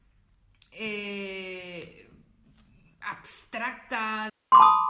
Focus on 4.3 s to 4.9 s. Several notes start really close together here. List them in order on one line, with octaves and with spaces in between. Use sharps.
C6 D6 B5 A5 D#6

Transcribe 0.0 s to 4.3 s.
eh, abstracta